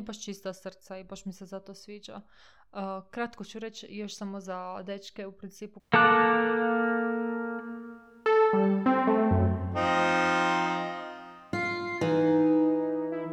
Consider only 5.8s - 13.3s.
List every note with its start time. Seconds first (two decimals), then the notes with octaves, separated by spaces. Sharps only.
5.94 A#3 A4 A5 D6 F#6
8.26 A4
8.53 G3
8.86 C4
9.07 A3
9.31 F#2
9.75 F3 C4 D#4
11.53 F4 C7
12.01 E3 D#4
13.12 E4